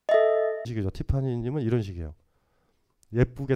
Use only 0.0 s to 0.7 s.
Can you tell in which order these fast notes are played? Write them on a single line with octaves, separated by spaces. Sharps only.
D#5 E5 A4